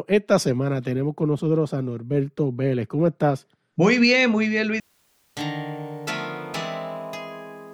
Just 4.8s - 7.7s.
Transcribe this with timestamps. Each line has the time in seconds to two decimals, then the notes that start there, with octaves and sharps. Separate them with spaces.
5.37 D3 D#3 A#5
6.07 F3 A3 B3 F4 A#4 E5
6.54 E3 G#3 C4 E4 D5
7.13 G#4